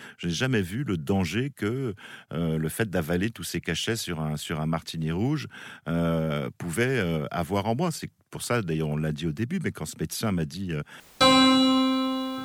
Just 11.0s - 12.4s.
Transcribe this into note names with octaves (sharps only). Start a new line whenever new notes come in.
C4